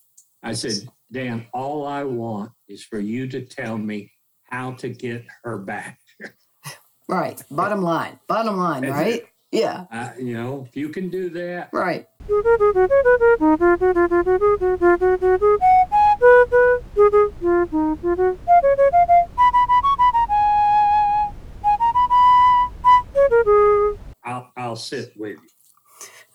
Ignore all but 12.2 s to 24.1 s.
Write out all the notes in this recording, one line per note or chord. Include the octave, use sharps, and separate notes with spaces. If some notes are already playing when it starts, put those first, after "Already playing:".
G#4
A#4
G#4
F#4
C#5
B4
A#4
D#4
F4
F#4
F4
F4
F#4
G#4
F#4
F4
F#4
F#4
G#4
F#5
G#5
B4
B4
G#4
G#4
F4
D#4
F4
F#4
F5
C#5
C#5
F5
F5
B5
B5
B5
C#6
B5
A#5
G#5
G#5
A#5
B5
B5
B5
C#5
A#4
G#4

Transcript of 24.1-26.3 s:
I'll, I'll sit with you.